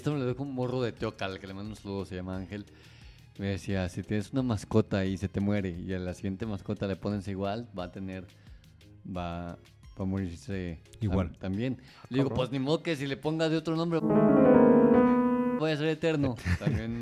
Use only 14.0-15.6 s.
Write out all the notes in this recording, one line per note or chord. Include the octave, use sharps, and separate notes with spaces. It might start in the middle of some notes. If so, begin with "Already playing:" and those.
Already playing: D#3 E3 A3
G#3
A3
C#4
C4
B3
A#3
B3